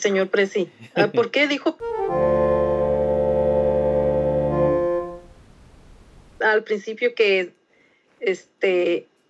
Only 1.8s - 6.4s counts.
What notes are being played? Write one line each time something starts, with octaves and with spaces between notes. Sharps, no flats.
A#4
A4
G4
D2 D3 F3 F4
F3 F4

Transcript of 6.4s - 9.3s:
al principio que este